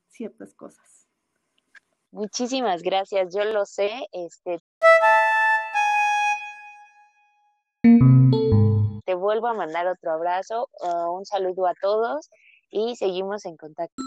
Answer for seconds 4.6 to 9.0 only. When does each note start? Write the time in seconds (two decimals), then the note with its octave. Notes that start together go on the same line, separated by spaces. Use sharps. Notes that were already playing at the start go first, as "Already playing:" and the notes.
4.83 E5
5.02 A5
5.75 G#5
7.84 A#3
8.01 C3
8.33 A4
8.52 G#2